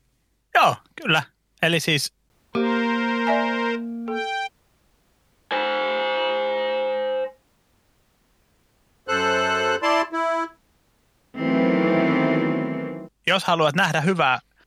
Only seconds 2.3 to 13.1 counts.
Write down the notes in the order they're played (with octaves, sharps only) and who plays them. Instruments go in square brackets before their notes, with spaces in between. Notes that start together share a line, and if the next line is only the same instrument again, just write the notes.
[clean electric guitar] A#3 [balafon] G4 [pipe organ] A#4 C5
[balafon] D5 E5 G#5
[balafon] A4 [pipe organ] G5
[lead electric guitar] C5 G#5
[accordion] F#2 A4 C5 F#6
E4 D5 A5 C6
E4
[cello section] D#3 E3 F#3 A3 B3 C4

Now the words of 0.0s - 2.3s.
Joo, kyllä. Eli siis,